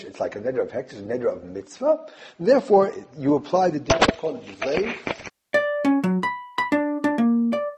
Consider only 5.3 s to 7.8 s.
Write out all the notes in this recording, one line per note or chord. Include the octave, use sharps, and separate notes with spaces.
D5
C#4
F#3
B5
B5
D4
D4
A#3
D5